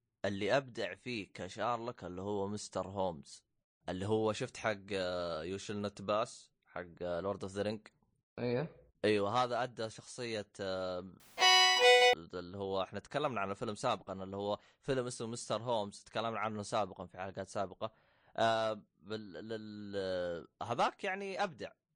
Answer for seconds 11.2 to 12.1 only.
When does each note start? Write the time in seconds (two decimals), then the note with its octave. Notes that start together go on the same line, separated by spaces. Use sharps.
11.39 F#4 B5
11.80 B4 F#5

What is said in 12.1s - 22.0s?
اللي هو إحنا تكلمنا عنه فيلم سابقا اللي هو فيلم اسمه مستر هومز. تكلمنا عنه سابقا في حلقات سابقة. آه بال... لل... هذاك يعني أبدع.